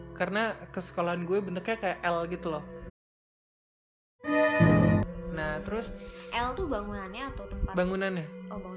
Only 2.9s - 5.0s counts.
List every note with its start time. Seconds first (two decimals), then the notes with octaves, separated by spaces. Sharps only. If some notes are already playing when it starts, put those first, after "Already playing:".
4.25 D4 B4 D#5
4.60 G1 C2 A#2 E3 G#3